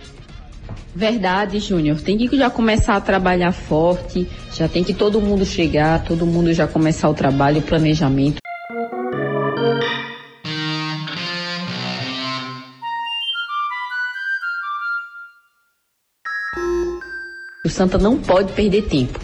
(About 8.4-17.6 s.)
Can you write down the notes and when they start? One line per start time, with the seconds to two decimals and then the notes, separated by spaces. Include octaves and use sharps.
8.45 F5
8.70 A#3 F5
8.92 B3 F#4
9.12 C#3 G#3 E4 D5
9.57 C#3 A#3 A#4 G6
9.81 A#5 B5 D6 D#6 A6 A#6
10.45 D#3
11.17 F3
11.67 B1
12.00 C3
12.82 A#5
13.05 F7
13.21 G7
13.34 F6
13.48 D6
13.70 B5
13.90 F#6
14.14 G6
14.42 F6
14.62 D6
14.80 F6
16.25 E6 G#6 A#6
16.53 A1 F4
17.01 G6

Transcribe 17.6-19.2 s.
O Santa não pode perder tempo.